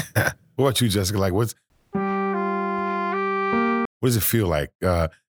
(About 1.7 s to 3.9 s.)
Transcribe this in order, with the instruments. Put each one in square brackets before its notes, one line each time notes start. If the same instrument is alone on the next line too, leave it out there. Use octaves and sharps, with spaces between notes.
[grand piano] G3 [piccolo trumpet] G4
[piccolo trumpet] F4
G4
[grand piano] A#3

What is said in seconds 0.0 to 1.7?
what about you, Jessica? Like, what's